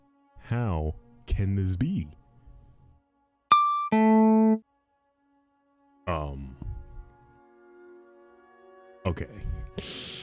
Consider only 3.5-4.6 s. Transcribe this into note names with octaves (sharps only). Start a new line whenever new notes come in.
D6
A3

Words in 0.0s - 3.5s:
How can this be?